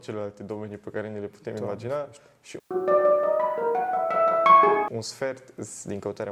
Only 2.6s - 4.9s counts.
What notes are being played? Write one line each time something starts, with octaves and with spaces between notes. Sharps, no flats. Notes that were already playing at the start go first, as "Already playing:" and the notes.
F#4
D5
D5
D#5
B5
A#4
F#5
E5
E5
E5
C#6
G#4